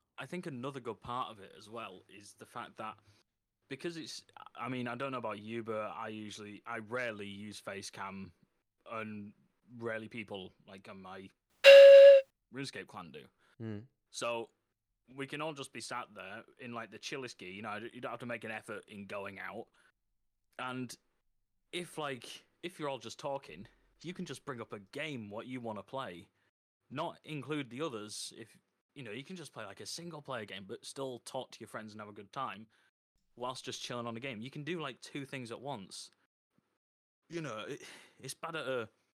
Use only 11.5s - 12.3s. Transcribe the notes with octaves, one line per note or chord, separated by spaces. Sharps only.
C#5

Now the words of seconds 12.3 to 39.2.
RuneScape clan do. Mm. So we can all just be sat there in like the chillest gear, you know, you don't have to make an effort in going out. And if like if you're all just talking, you can just bring up a game what you want to play. Not include the others if you know, you can just play like a single player game, but still talk to your friends and have a good time, whilst just chilling on a game. You can do like two things at once. You know, it, it's bad at a